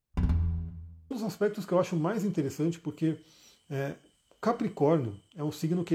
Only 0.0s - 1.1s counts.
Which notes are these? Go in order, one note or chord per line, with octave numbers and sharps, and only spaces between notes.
F2
G#2
E2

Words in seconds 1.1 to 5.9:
dos aspectos que eu acho mais interessante porque é, Capricórnio é um signo que